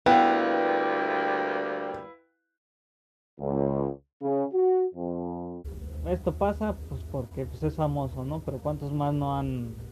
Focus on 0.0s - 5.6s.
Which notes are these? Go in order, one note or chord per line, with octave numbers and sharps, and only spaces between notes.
D2 G3 A#3 B3 E4 B4 F5 G5
C#2
C#3
F#4
F2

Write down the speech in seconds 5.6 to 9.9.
esto pasa pues porque pues es famoso, ¿no? Pero cuántos más no han